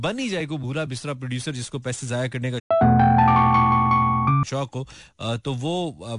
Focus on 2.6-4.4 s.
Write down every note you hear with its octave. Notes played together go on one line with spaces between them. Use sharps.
E5
E2 B2 A3 F#5
G5
A5
D6
C#6
C#6
C#6
C#6
C#3 D6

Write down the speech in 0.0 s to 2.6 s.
बन ही जाए कोई भूरा बिस्तरा प्रोड्यूसर जिसको पैसे जाया करने का